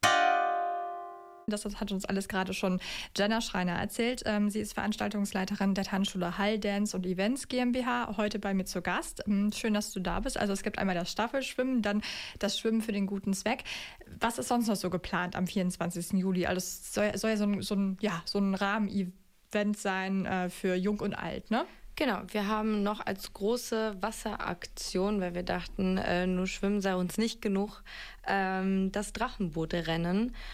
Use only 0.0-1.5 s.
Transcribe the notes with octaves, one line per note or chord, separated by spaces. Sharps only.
F4 G4 D5 D#5 F#5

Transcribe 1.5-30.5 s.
Das hat uns alles gerade schon Jen Jenna Schreiner erzählt. Ähm, sie ist Veranstaltungsleiterin der Tanzschule Hall Dance und Events GmbH, heute bei mir zu Gast. Ähm, schön, dass du da bist. Also es gibt einmal das Staffelschwimmen, dann das Schwimmen für den guten Zweck. Was ist sonst noch so geplant am 24. Juli? Also es soll, soll ja so ein, so ein, ja, so ein Rahmen-Event sein äh, für Jung und Alt, ne? Genau, wir haben noch als große Wasseraktion, weil wir dachten, äh, nur Schwimmen sei uns nicht genug, ähm, das Drachenboote-Rennen.